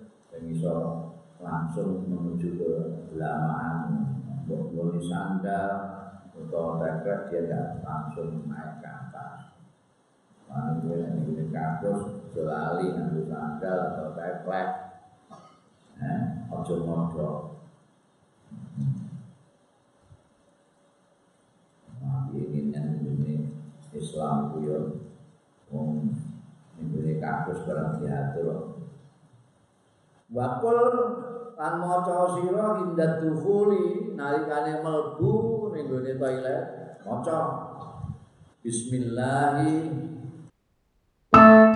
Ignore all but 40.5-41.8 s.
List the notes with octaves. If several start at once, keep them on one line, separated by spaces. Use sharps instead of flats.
A3 A4 E6